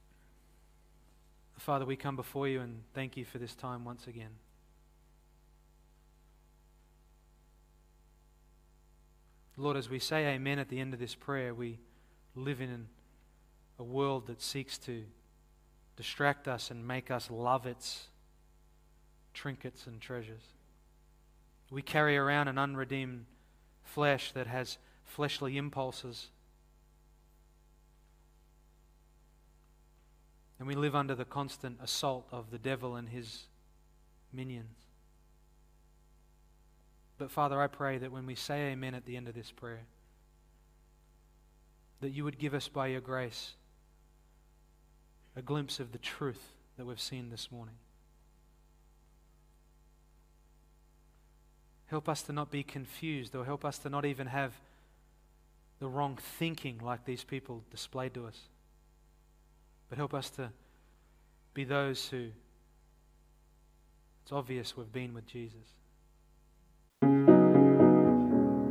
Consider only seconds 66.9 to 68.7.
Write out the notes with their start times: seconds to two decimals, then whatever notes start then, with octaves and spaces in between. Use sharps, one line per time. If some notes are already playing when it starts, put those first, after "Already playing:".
67.02 C#3
67.28 F#3 B3 D#4
67.54 C#3
67.80 F#3 B3 D#4
68.05 E2
68.31 B2 G#3 C#4